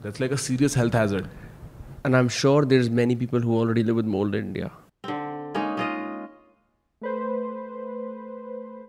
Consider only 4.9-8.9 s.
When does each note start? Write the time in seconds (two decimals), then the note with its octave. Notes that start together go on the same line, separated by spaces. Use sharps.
5.04 D3 C4
5.55 G#3 A#3 C#4 D#4
5.77 G#3 F4 D#5
7.01 A3 B4 C5